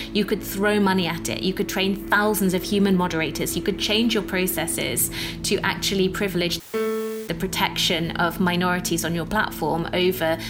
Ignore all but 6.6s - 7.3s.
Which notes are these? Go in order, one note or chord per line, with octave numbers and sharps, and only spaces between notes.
A3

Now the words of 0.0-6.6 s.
You could throw money at it, you could train thousands of human moderators, you could change your processes to actually privilege